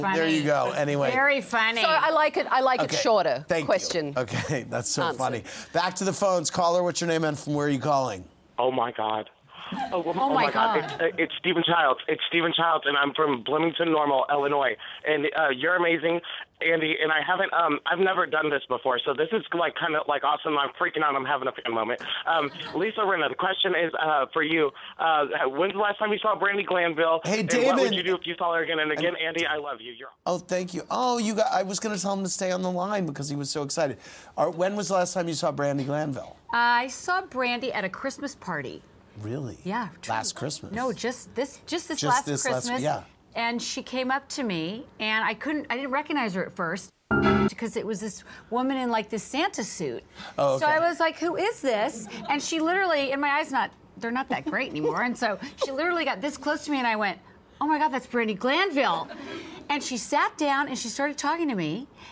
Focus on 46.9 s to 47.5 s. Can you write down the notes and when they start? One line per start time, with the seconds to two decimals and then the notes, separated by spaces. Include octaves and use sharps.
47.11 C#2 F6
47.26 E6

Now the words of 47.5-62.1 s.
because it was this woman in like this Santa suit. Oh, So. I was like, "Who is this?" And she literally, in my eyes, not they're not that great anymore. And so she literally got this close to me, and I went, "Oh my God, that's Brandi Glanville." And she sat down and she started talking to me,